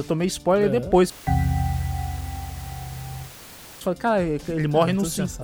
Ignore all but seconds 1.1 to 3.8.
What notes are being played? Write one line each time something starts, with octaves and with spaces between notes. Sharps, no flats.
B1 E2 C3 F#5 G5 B6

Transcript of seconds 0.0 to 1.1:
Eu tomei spoiler É. depois.